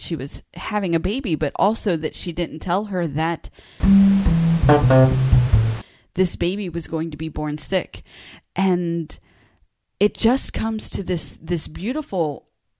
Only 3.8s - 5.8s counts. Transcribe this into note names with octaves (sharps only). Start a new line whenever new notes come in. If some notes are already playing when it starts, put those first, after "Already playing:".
G3
E3
C3
D3
B2
C3
C3
B2
A2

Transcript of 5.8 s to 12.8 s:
this baby was going to be born sick. And it just comes to this this beautiful